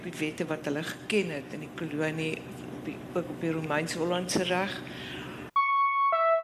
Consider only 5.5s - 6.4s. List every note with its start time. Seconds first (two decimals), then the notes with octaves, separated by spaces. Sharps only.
5.56 C#6
6.12 E5